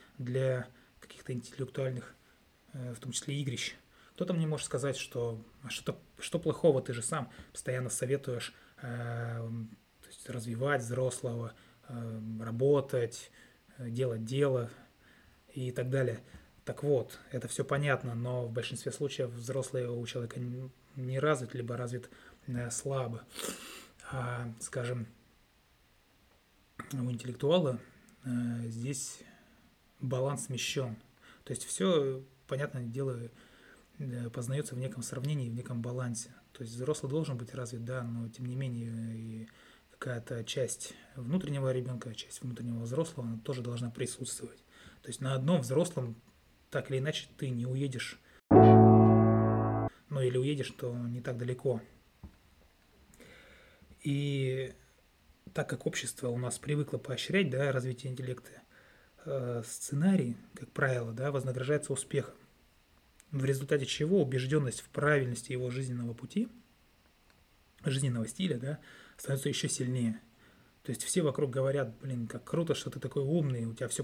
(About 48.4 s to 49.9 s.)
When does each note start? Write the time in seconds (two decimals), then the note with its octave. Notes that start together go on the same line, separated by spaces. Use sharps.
48.51 A1 A2 A3 F#4